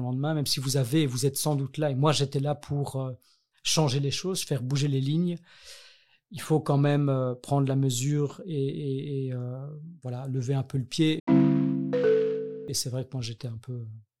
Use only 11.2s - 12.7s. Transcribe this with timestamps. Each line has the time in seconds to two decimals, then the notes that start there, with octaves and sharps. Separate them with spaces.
11.27 D3 G3 C4 E4
11.93 B4
12.04 A4